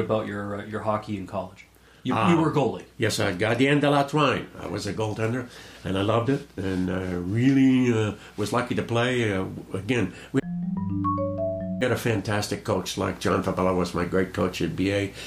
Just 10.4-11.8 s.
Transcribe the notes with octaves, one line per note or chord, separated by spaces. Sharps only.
F3
G3
G2
D4
C#6
C#5
E5
F#3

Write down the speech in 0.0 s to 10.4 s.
about your uh, your hockey in college. You, Ah. you were goalie. Yes, I Gardien de la Toine. I was a goaltender, and I loved it, and I really uh, was lucky to play. Uh, again, we